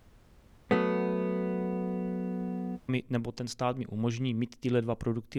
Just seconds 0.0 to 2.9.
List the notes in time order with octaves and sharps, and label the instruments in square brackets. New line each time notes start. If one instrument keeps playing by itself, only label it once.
[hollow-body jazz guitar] F#3 A3 B3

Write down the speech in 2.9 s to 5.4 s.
mi, nebo ten stát mi umožní mít tyhle dva produkty